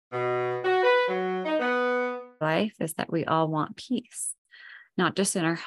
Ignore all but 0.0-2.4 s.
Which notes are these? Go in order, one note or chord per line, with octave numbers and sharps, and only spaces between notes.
B2
F#4
B4
F#3
D#4
B3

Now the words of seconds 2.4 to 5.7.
life is that we all want peace, not just in our